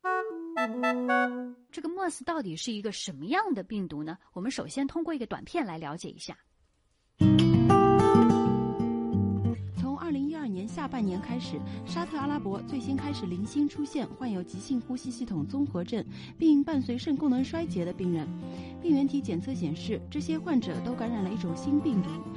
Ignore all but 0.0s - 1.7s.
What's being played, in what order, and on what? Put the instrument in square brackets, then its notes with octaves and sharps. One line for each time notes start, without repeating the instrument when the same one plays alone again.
[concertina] F#4 [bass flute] A4
[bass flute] E4
[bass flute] B3 [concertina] E5 A5
[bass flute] A3
B3
[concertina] E5 A5
C#5 F#5